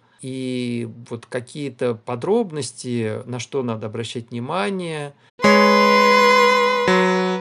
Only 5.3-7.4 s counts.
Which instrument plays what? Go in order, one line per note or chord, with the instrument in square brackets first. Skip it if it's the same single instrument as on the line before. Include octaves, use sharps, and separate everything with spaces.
[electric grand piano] G#3 C#5 [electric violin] B4 [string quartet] C6
[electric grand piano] F#3